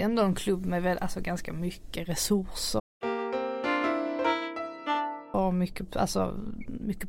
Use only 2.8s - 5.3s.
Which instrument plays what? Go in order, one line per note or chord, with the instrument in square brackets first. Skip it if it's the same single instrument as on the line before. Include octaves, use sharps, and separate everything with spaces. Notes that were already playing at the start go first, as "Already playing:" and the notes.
[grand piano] A#3 [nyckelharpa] G4
[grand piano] C4
[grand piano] D4 [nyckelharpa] F4
[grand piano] E4
C5
[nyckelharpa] E4 [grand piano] A#4
[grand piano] E5
[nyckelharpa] D4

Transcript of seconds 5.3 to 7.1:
och mycket, alltså, mycket